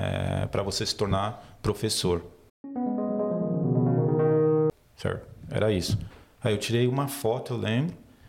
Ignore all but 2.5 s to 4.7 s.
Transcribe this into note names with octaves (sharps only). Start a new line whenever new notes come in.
C#4
B3
G#3
G#3
F#3
G#3
F3
D#3
C#3
B2
B2
C#3
D#3
D#3
D#3